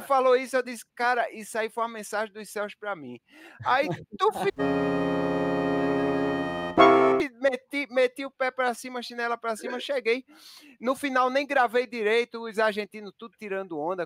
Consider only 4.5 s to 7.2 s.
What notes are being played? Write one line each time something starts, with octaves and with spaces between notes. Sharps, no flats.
F2 C#3 F3 D#5
C3 E4 A4 A#4 F5 C#6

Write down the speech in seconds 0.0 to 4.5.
falou isso, eu disse, cara, isso aí foi uma mensagem dos céus para mim. Aí tu